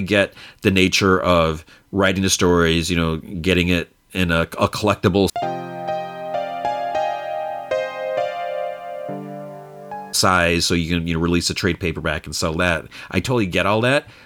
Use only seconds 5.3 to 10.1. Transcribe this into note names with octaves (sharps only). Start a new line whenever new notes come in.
F5
C3 F3 D#5 G5
D#5 G5
D5 F5
F5 G#5
D#5 G5
C5 D#5
D5 F5
D3 G3
G#5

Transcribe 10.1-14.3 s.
size so you can you know release a trade paperback and sell that. I totally get all that,